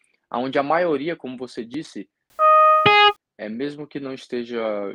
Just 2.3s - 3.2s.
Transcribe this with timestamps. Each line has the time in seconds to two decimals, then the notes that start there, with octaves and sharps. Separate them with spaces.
2.40 D#5
2.86 G#4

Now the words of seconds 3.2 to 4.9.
é mesmo que não esteja